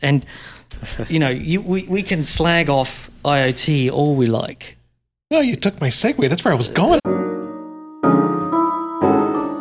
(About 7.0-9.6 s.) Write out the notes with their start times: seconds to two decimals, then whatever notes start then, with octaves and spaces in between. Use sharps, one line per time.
7.05 F#3 A#3 D4 D#4
8.03 D3 F3 G#3 C#4 D#4 F4
8.52 E4
9.01 D#3 G#3 C#4 D#4 F#4 A4
9.18 D#4
9.34 D4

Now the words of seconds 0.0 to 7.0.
And, you know, you, we, we can slag off IoT all we like. No, you took my segue. That's where I was going.